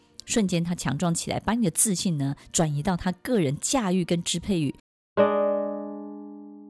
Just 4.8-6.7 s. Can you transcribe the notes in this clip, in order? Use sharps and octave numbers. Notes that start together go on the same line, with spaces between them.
G#3 D4 D#5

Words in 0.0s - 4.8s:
瞬间他强壮起来，把你的自信呢转移到他个人驾驭跟支配欲